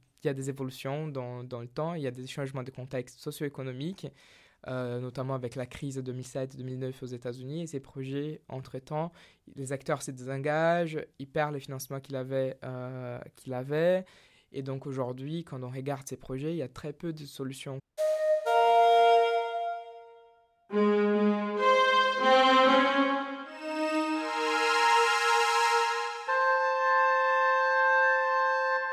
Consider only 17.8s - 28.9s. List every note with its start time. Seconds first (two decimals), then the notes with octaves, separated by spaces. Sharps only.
17.98 D#5
18.47 A#4 F5
20.73 G#3
21.15 G#3
21.59 C5
22.22 C4
22.68 C#4
23.43 D#4 E7
24.09 A#4 G#5 A#5 C6 E6 F6
26.28 C5 A5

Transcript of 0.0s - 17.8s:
y a des évolutions dans, dans, le temps, il y a des changements de contexte socio-économique, euh, notamment avec la crise de 2007-2009 aux États-Unis. Et ces projets, entre-temps, les acteurs se désengagent, ils perdent les financements qu'ils avaient, euh, qu'ils avaient et donc aujourd'hui, quand on regarde ces projets, il y a très peu de solutions